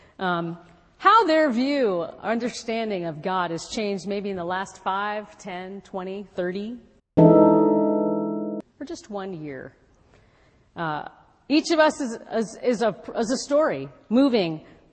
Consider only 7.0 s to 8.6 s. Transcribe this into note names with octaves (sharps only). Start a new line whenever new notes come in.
E3 G#3 D4 D#4 A4 E5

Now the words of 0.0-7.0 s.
um, how their view, understanding of God has changed maybe in the last 5, 10, 20, 30,